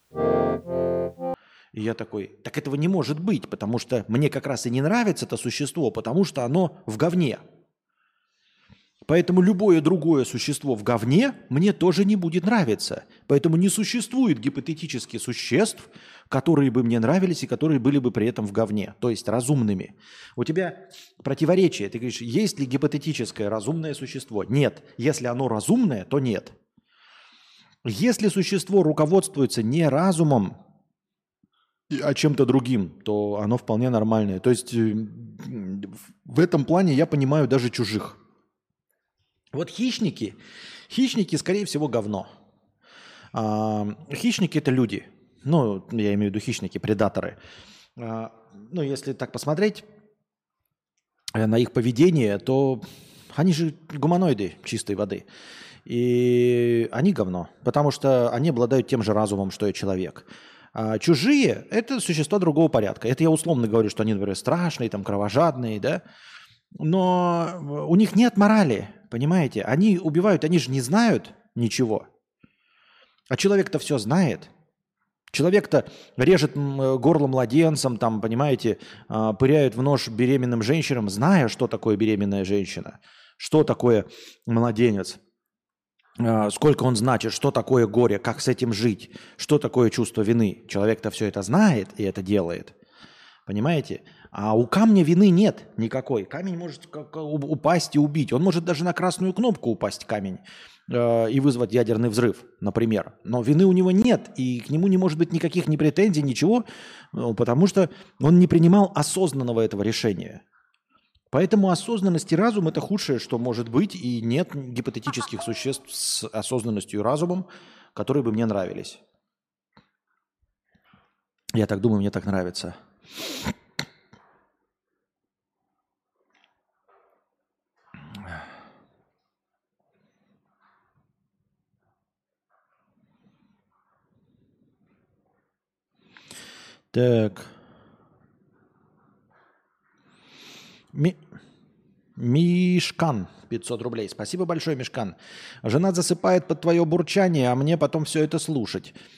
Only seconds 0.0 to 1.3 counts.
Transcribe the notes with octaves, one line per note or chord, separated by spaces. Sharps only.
F2 C3 D#3 A#3 G4
F2 C3 F3
F3 C4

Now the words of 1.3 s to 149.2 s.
И я такой, так этого не может быть, потому что мне как раз и не нравится это существо, потому что оно в говне. Поэтому любое другое существо в говне мне тоже не будет нравиться. Поэтому не существует гипотетически существ, которые бы мне нравились и которые были бы при этом в говне, то есть разумными. У тебя противоречие. Ты говоришь, есть ли гипотетическое разумное существо? Нет. Если оно разумное, то нет. Если существо руководствуется не разумом, а чем-то другим, то оно вполне нормальное. То есть э, в этом плане я понимаю даже чужих. Вот хищники, хищники, скорее всего, говно. А, хищники это люди. Ну, я имею в виду хищники, предаторы. А, ну, если так посмотреть э, на их поведение, то они же гуманоиды чистой воды. И они говно, потому что они обладают тем же разумом, что и человек. А чужие– это существа другого порядка. Это я условно говорю, что они, например, страшные, там, кровожадные, да? Но у них нет морали, понимаете? Они убивают, они же не знают ничего. А человек-то все знает. Человек-то режет горло младенцам, там, понимаете, а, пыряют в нож беременным женщинам, зная, что такое беременная женщина, что такое младенец. А, сколько он значит, что такое горе, как с этим жить, что такое чувство вины. Человек-то все это знает и это делает. Понимаете? А у камня вины нет никакой. Камень может упасть и убить. Он может даже на красную кнопку упасть камень э, и вызвать ядерный взрыв, например. Но вины у него нет, и к нему не может быть никаких ни претензий, ничего, ну, потому что он не принимал осознанного этого решения. Поэтому осознанность и разум– это худшее, что может быть, и нет гипотетических существ с осознанностью и разумом, которые бы мне нравились. Я так думаю, мне так нравится. Так. Ми... Мишкан, 500 рублей. Спасибо большое, Мишкан. Жена засыпает под твое бурчание, а мне потом все это слушать.